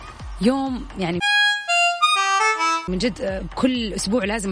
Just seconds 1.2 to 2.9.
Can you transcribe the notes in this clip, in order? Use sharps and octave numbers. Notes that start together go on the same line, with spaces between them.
G#5
F5
D#6
G4
A4
E4